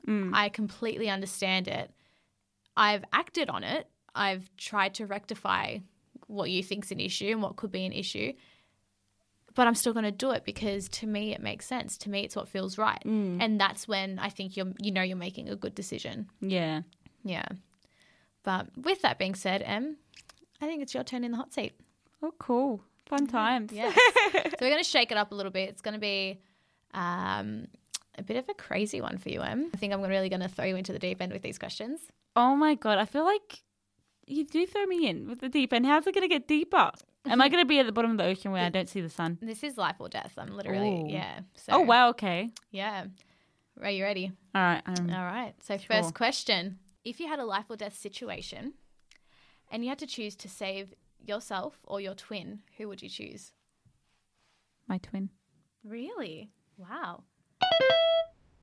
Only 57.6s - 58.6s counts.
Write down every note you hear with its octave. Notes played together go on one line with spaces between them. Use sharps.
F#5
E5
C5
E5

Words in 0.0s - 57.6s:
Mm. I completely understand it. I've acted on it. I've tried to rectify what you think's an issue and what could be an issue. But I'm still going to do it because to me it makes sense. To me it's what feels right. Mm. And that's when I think you're you know you're making a good decision. yeah. Yeah. But with that being said, Em, I think it's your turn in the hot seat. Oh, cool. Fun times. Yeah. so we're going to shake it up a little bit. It's going to be um, a bit of a crazy one for you, Em. I think I'm really going to throw you into the deep end with these questions. Oh my god, I feel like you do throw me in with the deep end. How's it going to get deeper? Am I going to be at the bottom of the ocean where I don't see the sun? This is life or death. I'm literally, Ooh. yeah. So, Oh wow, okay. Yeah. Are you ready? All right. Um, All right. So, Sure. first question If you had a life or death situation and you had to choose to save yourself or your twin, who would you choose? my twin. Really? Wow.